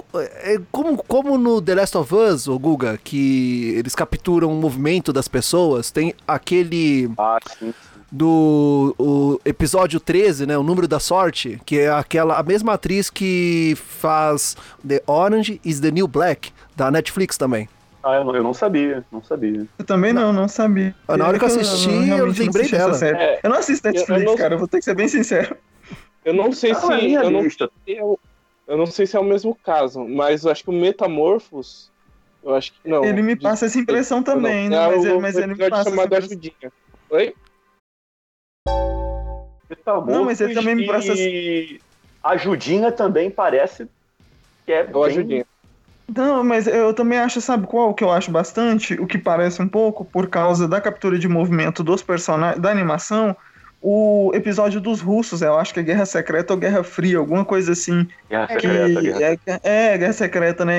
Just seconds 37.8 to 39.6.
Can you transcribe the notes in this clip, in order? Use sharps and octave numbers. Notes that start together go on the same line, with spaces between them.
A1 C#5 G5 A5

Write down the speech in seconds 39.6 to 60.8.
Não, mas ele também me passa- E a Judinha também parece que é É o bem- Ajudinha. Não, mas eu também acho, sabe qual que eu acho bastante? O que parece um pouco, por causa da captura de movimento dos personagens, da animação, o episódio dos russos, eu acho que é Guerra Secreta ou Guerra Fria, alguma coisa assim. Guerra Que Secreta, Guerra é, é, Guerra Secreta, né?